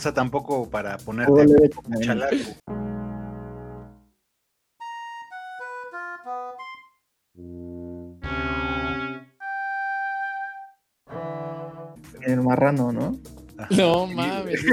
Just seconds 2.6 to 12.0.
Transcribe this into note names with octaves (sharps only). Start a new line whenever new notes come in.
B1 G#3
A#5
F#5
B4
F4
B3
C6
F2
D2 C3 C#4
G5
D3 E3